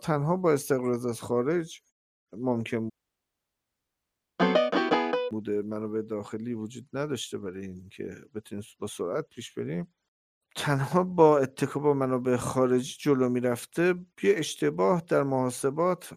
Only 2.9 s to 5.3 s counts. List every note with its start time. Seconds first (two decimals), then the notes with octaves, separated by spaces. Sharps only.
4.40 F#3 B3 C4 A4 C5
4.55 B3 D5 D#5
4.72 B3 C#4 E4 F#4 G4
4.91 B3 E4 G#4 A5 A#5
5.13 B4